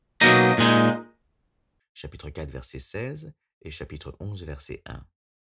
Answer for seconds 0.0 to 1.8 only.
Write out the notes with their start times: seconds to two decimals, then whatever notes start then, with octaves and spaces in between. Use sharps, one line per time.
0.21 B2 F#3 A#3 D#4 D#5
0.58 A#2 G#3 D#4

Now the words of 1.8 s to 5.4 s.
chapitre 4, verset 16 et chapitre 11, verset 1.